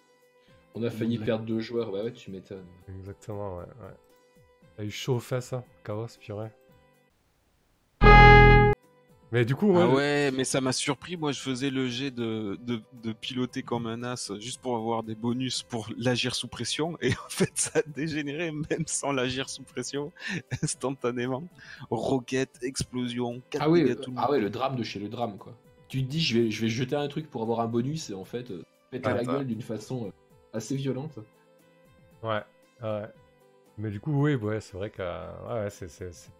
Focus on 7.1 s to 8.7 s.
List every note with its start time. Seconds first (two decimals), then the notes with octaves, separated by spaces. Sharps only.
8.02 E1 G#4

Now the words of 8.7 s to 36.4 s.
Mais du coup, Ah ouais, ouais, mais ça m'a surpris. Moi, je faisais le jet de, de, de piloter comme un as juste pour avoir des bonus pour l'agir sous pression. Et en fait, ça a dégénéré même sans l'agir sous pression, instantanément. Roquette, explosion, Ah oui, le ah ouais, le drame de chez le drame, quoi. Tu te dis, je vais, je vais jeter un truc pour avoir un bonus, et en fait, euh, mettre à Ouais, la ouais. gueule d'une façon euh, assez violente. ouais, ouais. Mais du coup, oui, ouais, c'est vrai que ouais, ouais, c'est